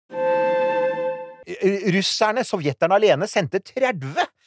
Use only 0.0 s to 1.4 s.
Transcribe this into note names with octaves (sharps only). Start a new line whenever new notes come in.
C5 A5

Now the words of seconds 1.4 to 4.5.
Uh, russerne, sovjeterne alene, sendte 30.